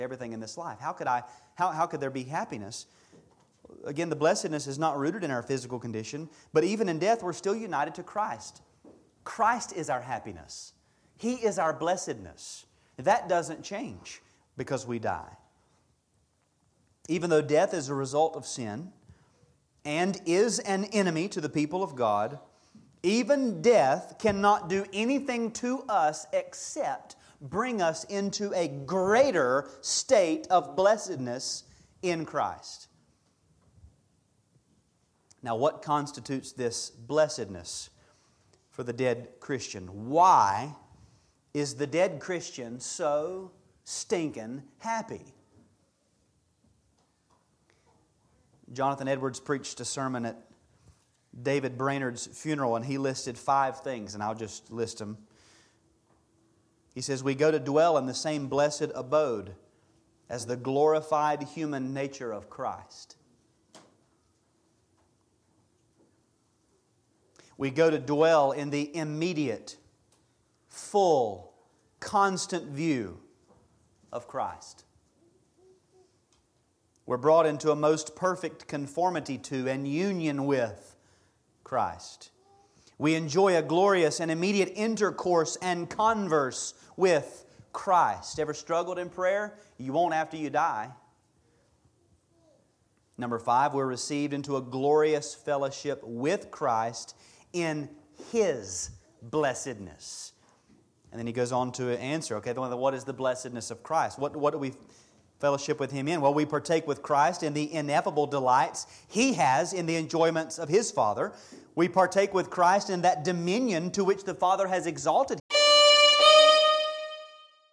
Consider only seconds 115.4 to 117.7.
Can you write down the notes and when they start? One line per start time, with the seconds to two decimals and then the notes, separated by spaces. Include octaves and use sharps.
115.52 D5
116.21 D#5